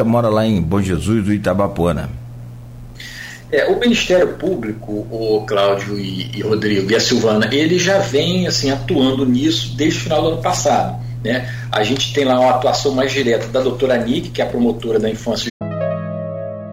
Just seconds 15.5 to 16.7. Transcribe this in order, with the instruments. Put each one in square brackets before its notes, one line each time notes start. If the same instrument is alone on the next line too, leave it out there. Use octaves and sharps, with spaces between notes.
[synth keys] G#2 E3 G#3 E5
D#5
C#5
D#5